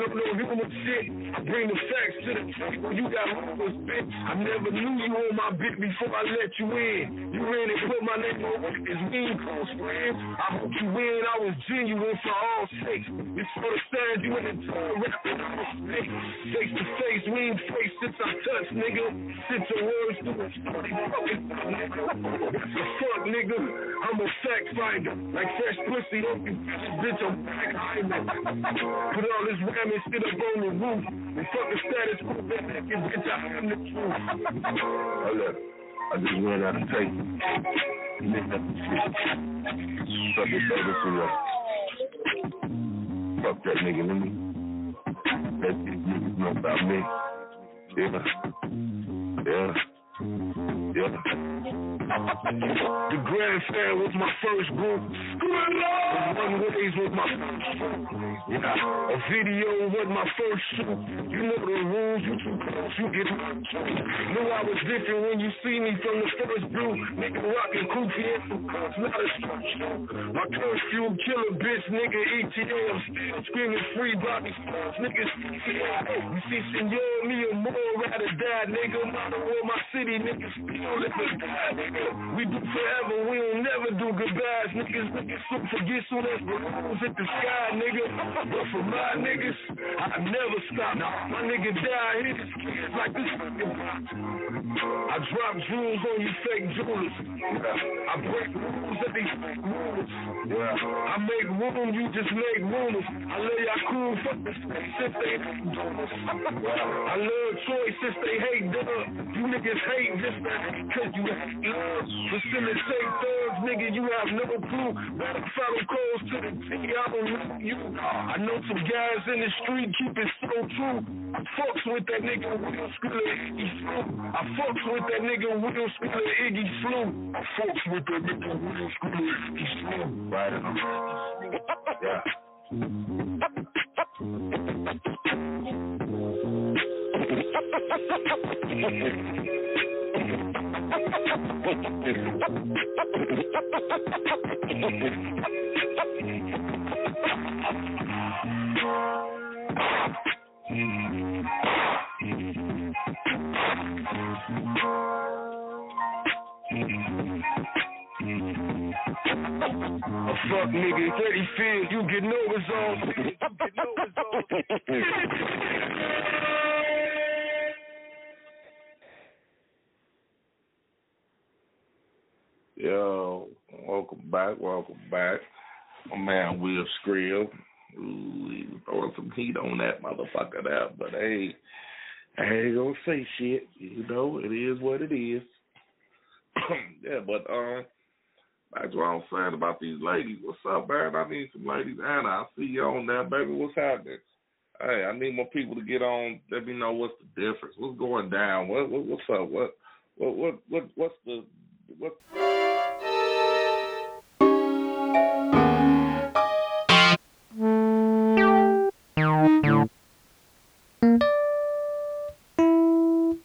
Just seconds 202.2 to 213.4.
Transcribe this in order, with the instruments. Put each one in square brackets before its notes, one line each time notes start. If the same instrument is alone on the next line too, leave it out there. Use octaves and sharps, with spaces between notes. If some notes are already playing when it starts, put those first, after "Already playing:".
[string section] E4 G4 C#5 D5 F5
G4 A4 A#4 D#5 A5 E6
[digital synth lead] C#4 [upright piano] D#4 [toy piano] G4
[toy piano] C5 E5 G#5
[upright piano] D#2 A#3 B3 [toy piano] G#4 D#6
[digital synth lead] D#5 [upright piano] G#5 D6
[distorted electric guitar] F3 [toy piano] A4 G5 C6 [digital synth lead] D#5 [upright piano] C#6
[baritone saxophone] A3
[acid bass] G4
D#3
[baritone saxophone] D#4
[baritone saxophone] A2 [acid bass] D3
[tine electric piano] A#3
D5
E4